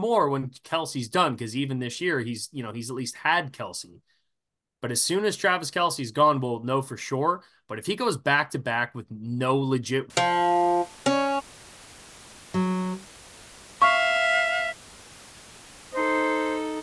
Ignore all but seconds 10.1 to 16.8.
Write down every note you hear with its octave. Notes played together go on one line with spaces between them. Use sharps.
F3
C#4
F#3
E5 F5 C#6
D#4 A4 C5